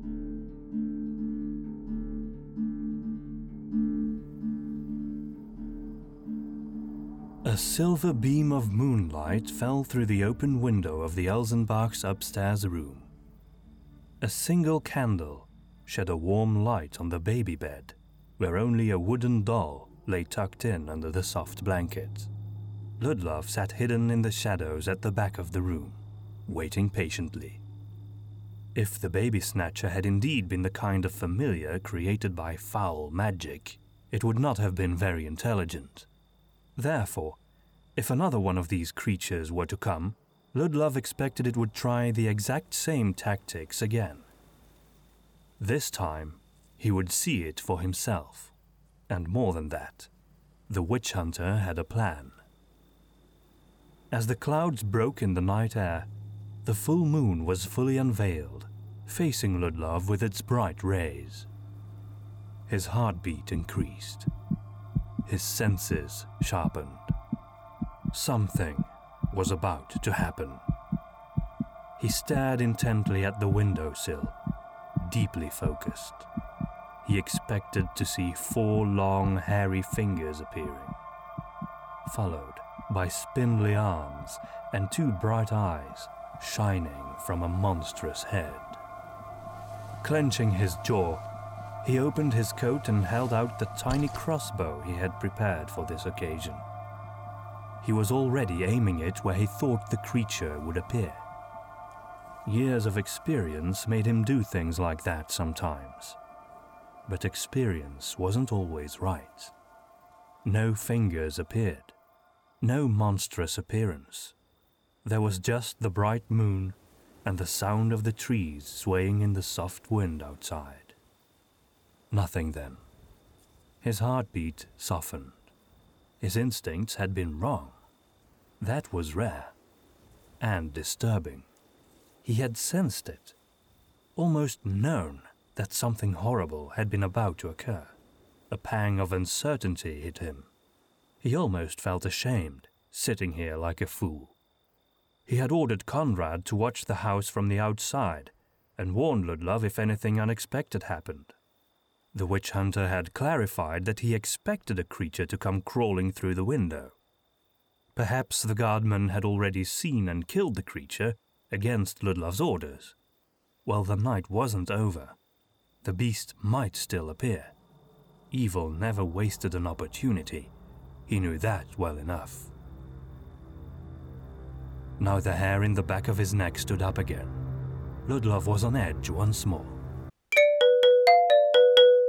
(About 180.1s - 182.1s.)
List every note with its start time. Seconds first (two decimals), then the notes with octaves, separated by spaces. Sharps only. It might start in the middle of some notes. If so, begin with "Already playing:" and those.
180.32 D7
180.37 D5 C#7
180.61 B4
180.83 B4
181.07 F5
181.30 D5
181.54 B4
181.77 B4